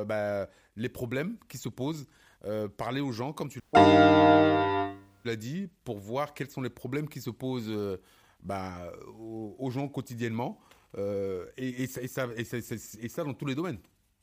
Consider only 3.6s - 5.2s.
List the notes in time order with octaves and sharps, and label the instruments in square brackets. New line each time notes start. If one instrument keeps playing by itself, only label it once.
[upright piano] G2 F5 [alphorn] D#3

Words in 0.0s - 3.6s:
bah, les problèmes qui se posent, euh, parler aux gens, comme tu